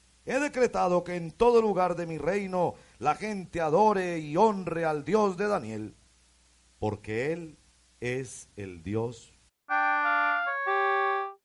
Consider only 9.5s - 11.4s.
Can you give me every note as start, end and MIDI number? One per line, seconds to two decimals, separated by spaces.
9.70 10.39 62
9.70 9.98 79
10.05 10.51 77
10.47 11.20 73
10.67 11.29 67